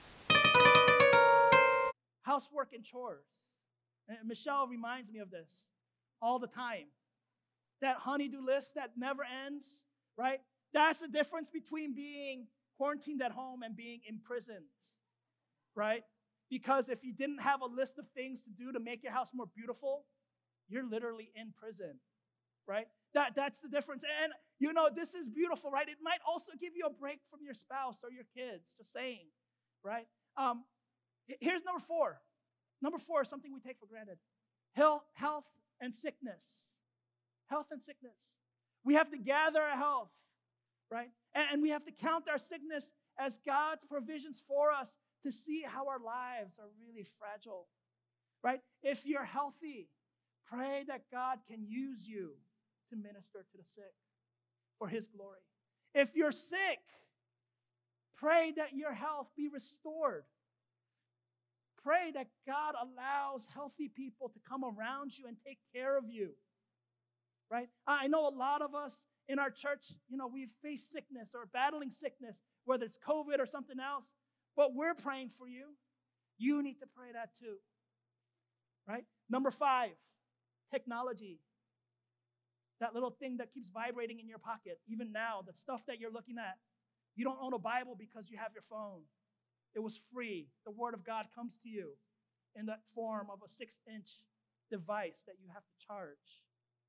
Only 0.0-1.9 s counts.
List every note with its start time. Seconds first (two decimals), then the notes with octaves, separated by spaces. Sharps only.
0.30 D5 D#5
0.44 D#5
0.54 B4
0.60 D#5
0.65 D5
0.75 D#5
0.88 D5
1.00 C#5
1.13 A#4
1.52 C5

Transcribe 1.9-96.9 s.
housework and chores. And Michelle reminds me of this. all the time. That honey-do list that never ends, right? That's the difference between being quarantined at home and being imprisoned, right? Because if you didn't have a list of things to do to make your house more beautiful, you're literally in prison, right? That, that's the difference. And you know, this is beautiful, right? It might also give you a break from your spouse or your kids, just saying, right? Um, here's number four. Number four is something we take for granted health, health and sickness. Health and sickness. We have to gather our health, right? And we have to count our sickness as God's provisions for us to see how our lives are really fragile, right? If you're healthy, pray that God can use you to minister to the sick for His glory. If you're sick, pray that your health be restored. Pray that God allows healthy people to come around you and take care of you. Right? I know a lot of us in our church, you know, we've faced sickness or battling sickness, whether it's COVID or something else. But we're praying for you. You need to pray that too. Right? Number five, technology. That little thing that keeps vibrating in your pocket, even now, the stuff that you're looking at. You don't own a Bible because you have your phone. It was free. The Word of God comes to you in that form of a six inch device that you have to charge.